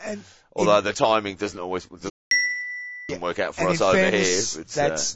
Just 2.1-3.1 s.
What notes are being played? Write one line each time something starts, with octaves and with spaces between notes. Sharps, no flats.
B6